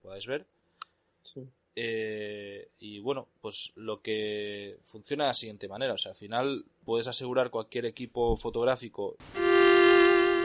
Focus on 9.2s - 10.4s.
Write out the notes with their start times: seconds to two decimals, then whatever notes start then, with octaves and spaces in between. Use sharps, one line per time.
9.41 F4 G4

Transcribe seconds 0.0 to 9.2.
podáis ver. Sí. Eh, y bueno, pues lo que funciona de la siguiente manera. O sea, al final puedes asegurar cualquier equipo fotográfico